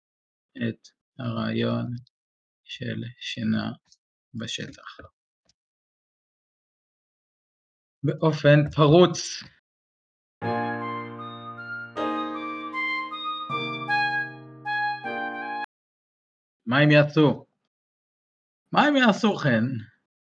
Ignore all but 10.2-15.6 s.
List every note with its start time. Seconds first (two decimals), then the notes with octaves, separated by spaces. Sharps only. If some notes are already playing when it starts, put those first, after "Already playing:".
10.42 A#2 F3 A#3 D4 F4 G#5
10.80 C6
11.19 D#6
11.57 F6
11.96 A#3 D#4 G#4 C5 D#6
12.34 D6
12.73 C6
13.11 D#6
13.49 C3 D#3 A#3 D6
13.88 G#5
14.65 G#5
15.04 A#3 D4 F4 G#4 G5
15.32 G5
15.42 G#5